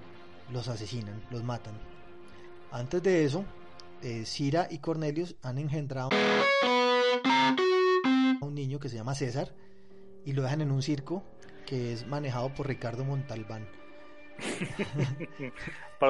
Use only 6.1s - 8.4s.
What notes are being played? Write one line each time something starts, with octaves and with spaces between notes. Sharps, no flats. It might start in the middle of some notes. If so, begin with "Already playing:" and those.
G#3 B3
C#5
B3 B4
C4 A#5
F#4
C4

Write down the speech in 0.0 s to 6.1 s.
los asesinan, los matan. Antes de eso, eh, Cira y Cornelius han engendrado